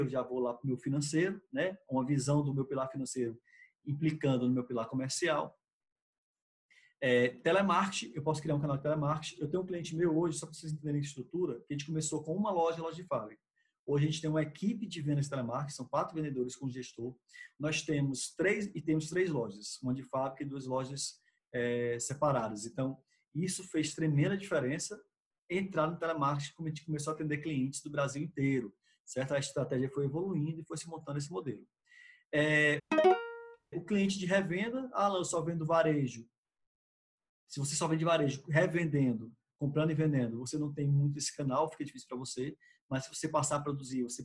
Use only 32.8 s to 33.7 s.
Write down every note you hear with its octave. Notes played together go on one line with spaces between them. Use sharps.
D#4
D#5
F#4
A#4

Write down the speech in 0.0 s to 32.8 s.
eu já vou lá para o meu financeiro, né? uma visão do meu pilar financeiro implicando no meu pilar comercial. É, telemarketing, eu posso criar um canal de telemarketing. Eu tenho um cliente meu hoje, só para vocês entenderem a estrutura, que a gente começou com uma loja, loja de fábrica. Hoje a gente tem uma equipe de vendas telemarketing, são quatro vendedores com gestor. Nós temos três e temos três lojas, uma de fábrica e duas lojas é, separadas. Então, isso fez tremenda diferença entrar no telemarketing, como a gente começou a atender clientes do Brasil inteiro, certo? A estratégia foi evoluindo e foi se montando esse modelo. É,